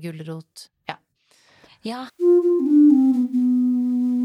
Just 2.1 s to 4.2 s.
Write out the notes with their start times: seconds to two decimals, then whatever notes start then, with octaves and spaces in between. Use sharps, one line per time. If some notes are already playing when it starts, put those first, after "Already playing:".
2.20 F4
2.42 F4
2.60 C4
2.66 D4
2.90 C4
3.13 B3
3.33 B3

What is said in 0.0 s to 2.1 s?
gulrot. Ja. Ja,